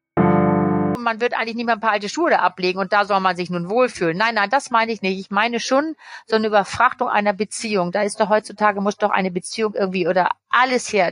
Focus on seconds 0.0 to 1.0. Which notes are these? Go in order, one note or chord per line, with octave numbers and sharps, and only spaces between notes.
G2 D3 F3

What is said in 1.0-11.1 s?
Und man wird eigentlich nicht mehr ein paar alte Schuhe da ablegen und da soll man sich nun wohlfühlen. Nein, nein, das meine ich nicht. Ich meine schon so eine Überfrachtung einer Beziehung. Da ist doch heutzutage muss doch eine Beziehung irgendwie oder alles her.